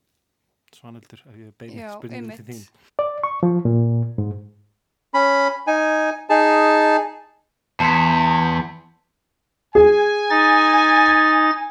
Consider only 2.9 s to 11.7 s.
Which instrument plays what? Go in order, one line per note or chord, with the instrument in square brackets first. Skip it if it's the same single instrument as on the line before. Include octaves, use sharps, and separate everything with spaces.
[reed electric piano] D5
C#6
F3
A#2
G#2
[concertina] C#4 B5
D#4 G#5
D#4 G#4 A5
[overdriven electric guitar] E2 [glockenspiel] A5 C6 B6
[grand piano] G#4 [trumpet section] G#5
[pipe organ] D#4 A6